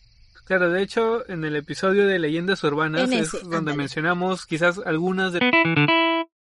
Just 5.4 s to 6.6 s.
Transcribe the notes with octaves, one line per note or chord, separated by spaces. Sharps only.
B3
E4
E3
D3
E4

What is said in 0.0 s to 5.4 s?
Claro, de hecho, en el episodio de leyendas urbanas es donde mencionamos quizás algunas de